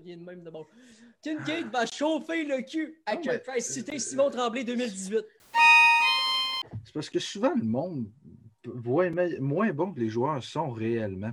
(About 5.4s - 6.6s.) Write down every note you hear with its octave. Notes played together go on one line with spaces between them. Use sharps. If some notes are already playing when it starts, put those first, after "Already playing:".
A#5 D#6
C6